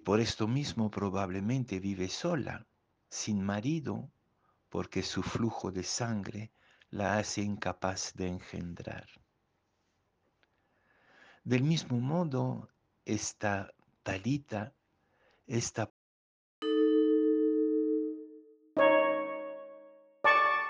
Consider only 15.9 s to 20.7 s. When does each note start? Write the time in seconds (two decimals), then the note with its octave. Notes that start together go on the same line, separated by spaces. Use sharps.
16.62 D#4 A4
18.77 D#4 C#5
20.24 D5 A5 C#6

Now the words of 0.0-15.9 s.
por esto mismo probablemente vive sola, sin marido, porque su flujo de sangre la hace incapaz de engendrar. Del mismo modo, esta Talita está